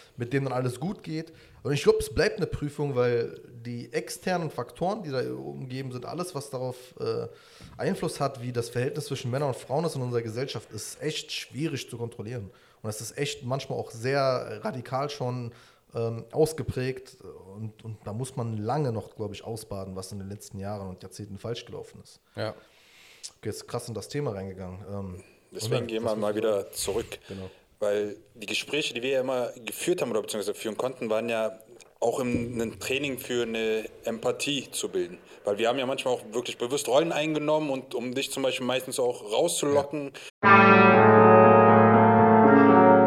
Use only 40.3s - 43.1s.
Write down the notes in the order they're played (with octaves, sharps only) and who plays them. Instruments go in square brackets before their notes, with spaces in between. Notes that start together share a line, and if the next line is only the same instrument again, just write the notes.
[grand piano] A2 [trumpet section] G3
[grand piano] F#3
[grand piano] A2 [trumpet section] G#3
[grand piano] F#3
A#3
A2
[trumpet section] A3 [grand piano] A#3
[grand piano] A2
[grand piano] C#3 [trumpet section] A#3
[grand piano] F#3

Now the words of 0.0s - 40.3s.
mit dem dann alles gut geht. Und ich glaube, es bleibt eine Prüfung, weil die externen Faktoren, die da umgeben sind, alles, was darauf äh, Einfluss hat, wie das Verhältnis zwischen Männern und Frauen ist in unserer Gesellschaft, ist echt schwierig zu kontrollieren. Und das ist echt manchmal auch sehr radikal schon ähm, ausgeprägt. Und, und da muss man lange noch, glaube ich, ausbaden, was in den letzten Jahren und Jahrzehnten falsch gelaufen ist. ja. Okay, jetzt krass in das Thema reingegangen. Ähm, Deswegen und gehen wir mal wieder zurück. Genau. Weil die Gespräche, die wir ja immer geführt haben oder beziehungsweise führen konnten, waren ja auch im, ein Training für eine Empathie zu bilden. Weil wir haben ja manchmal auch wirklich bewusst Rollen eingenommen und um dich zum Beispiel meistens auch rauszulocken,